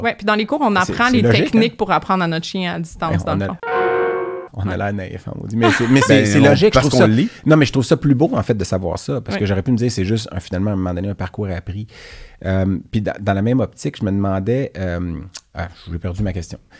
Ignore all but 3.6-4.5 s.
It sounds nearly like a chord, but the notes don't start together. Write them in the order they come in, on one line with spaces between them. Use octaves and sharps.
A#4 F#5 C5 F#4 F4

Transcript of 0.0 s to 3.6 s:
Ouais, puis dans les cours, on apprend les logique, techniques hein? pour apprendre à notre chien à distance, dans on le a, fond.